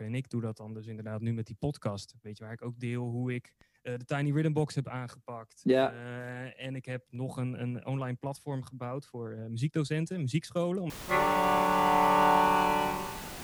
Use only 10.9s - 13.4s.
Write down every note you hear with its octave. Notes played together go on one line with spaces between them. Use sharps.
D3 F#3 G3